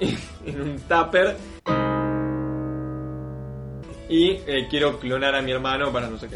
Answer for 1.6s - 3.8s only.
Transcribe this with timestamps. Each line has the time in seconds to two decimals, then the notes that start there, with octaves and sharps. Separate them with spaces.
1.66 C2 G#3 D#4 C5 B5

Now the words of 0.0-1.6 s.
en un tupper